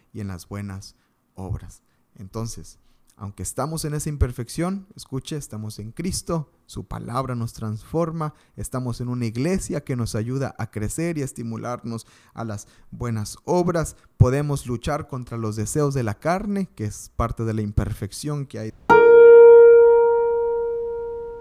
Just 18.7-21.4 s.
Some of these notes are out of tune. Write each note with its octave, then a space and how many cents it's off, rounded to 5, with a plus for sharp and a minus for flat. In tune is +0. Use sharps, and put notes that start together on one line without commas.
A#4 +5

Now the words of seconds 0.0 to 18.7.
y en las buenas obras. Entonces, aunque estamos en esa imperfección, escuche, estamos en Cristo, su palabra nos transforma, estamos en una iglesia que nos ayuda a crecer y a estimularnos a las buenas obras, podemos luchar contra los deseos de la carne, que es parte de la imperfección que hay